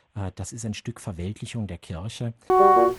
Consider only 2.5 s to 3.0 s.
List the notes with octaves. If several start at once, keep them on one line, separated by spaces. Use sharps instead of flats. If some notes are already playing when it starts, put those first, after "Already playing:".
Already playing: F#4
G3
A#2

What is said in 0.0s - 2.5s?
Äh, das ist ein Stück Verweltlichung der Kirche,